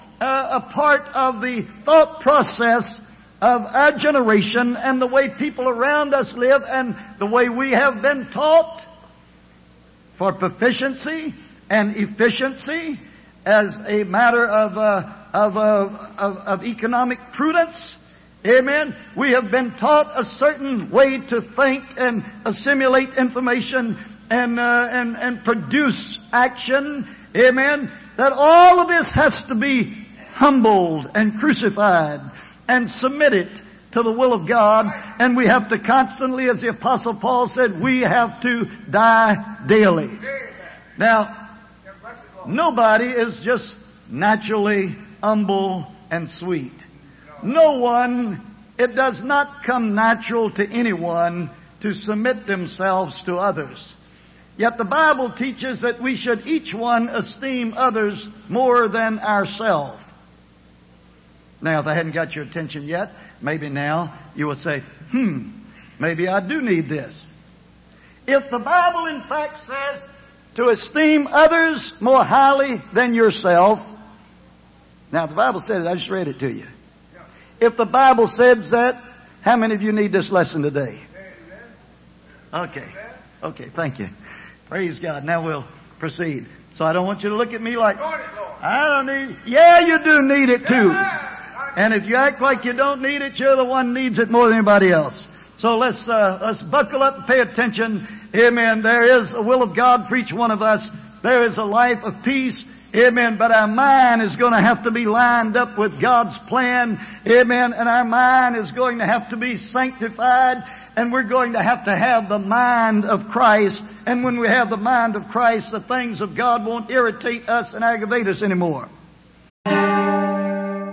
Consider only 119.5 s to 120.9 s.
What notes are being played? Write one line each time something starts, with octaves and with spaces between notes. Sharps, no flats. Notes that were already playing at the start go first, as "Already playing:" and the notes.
G3 D4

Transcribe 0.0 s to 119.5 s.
uh, a part of the thought process of our generation and the way people around us live and the way we have been taught for proficiency and efficiency as a matter of, uh, of, uh, of, of economic prudence. Amen. We have been taught a certain way to think and assimilate information and, uh, and, and produce action. Amen. That all of this has to be humbled and crucified and submit it to the will of God. And we have to constantly, as the apostle Paul said, we have to die daily. Now, nobody is just naturally humble and sweet. No one, it does not come natural to anyone to submit themselves to others. Yet the Bible teaches that we should each one esteem others more than ourselves. Now, if I hadn't got your attention yet, maybe now you will say, hmm, maybe I do need this. If the Bible in fact says to esteem others more highly than yourself, now the Bible said it, I just read it to you. If the Bible says that, how many of you need this lesson today? Okay. Okay, thank you. Praise God. Now we'll proceed. So I don't want you to look at me like, I don't need, yeah, you do need it too. And if you act like you don't need it, you're the one needs it more than anybody else. So let's, uh, let's buckle up and pay attention. Amen. There is a will of God for each one of us. There is a life of peace. Amen. But our mind is going to have to be lined up with God's plan. Amen. And our mind is going to have to be sanctified. And we're going to have to have the mind of Christ. And when we have the mind of Christ, the things of God won't irritate us and aggravate us anymore